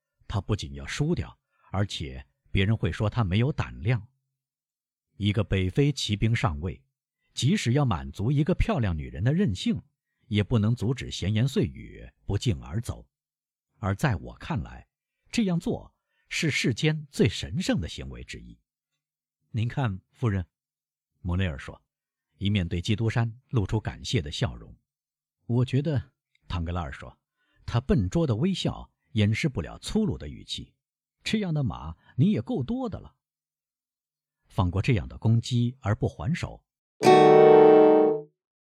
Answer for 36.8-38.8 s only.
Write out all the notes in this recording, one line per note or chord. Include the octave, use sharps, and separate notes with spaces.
D#3 G3 A3 F#4 A4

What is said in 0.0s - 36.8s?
他不仅要输掉，而且别人会说他没有胆量。一个北非骑兵上尉，即使要满足一个漂亮女人的任性，也不能阻止闲言碎语不胫而走。而在我看来，这样做是世间最神圣的行为之一。您看，夫人，莫雷尔说，一面对基督山露出感谢的笑容。我觉得。唐格拉尔说：“他笨拙的微笑掩饰不了粗鲁的语气。这样的马你也够多的了。放过这样的公鸡而不还手，